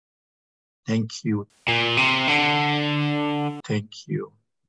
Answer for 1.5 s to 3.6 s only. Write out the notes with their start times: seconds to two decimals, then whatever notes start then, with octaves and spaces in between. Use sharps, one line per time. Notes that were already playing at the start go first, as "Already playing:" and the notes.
1.68 A#2
1.97 C3
2.28 D3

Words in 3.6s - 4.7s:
Thank you.